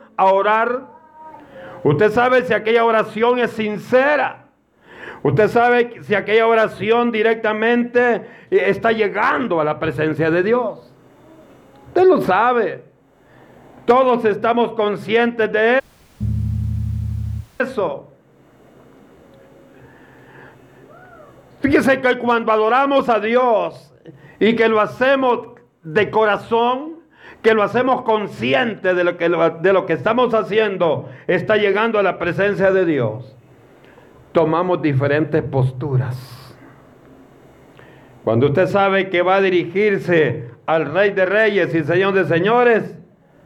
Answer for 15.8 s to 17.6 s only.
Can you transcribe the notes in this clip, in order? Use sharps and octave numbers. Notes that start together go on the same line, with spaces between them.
D#2 A2 G#3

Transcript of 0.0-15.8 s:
a orar. Usted sabe si aquella oración es sincera. Usted sabe si aquella oración directamente está llegando a la presencia de Dios. Usted lo sabe. Todos estamos conscientes de